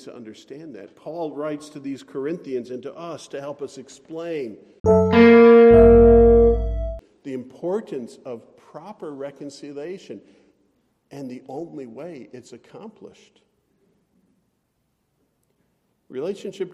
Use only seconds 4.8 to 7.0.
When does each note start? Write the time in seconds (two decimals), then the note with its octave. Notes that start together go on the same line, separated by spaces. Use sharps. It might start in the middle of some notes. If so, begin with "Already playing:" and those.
4.84 F#2 A4 E5
5.13 A#3 B5 G#6 A6
5.71 A1 G2 E5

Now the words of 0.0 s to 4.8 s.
to understand that. Paul writes to these Corinthians and to us to help us explain